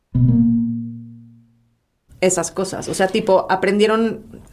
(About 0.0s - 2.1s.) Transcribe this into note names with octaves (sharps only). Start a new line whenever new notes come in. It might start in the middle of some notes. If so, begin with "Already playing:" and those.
B2 B3
A#2 A#3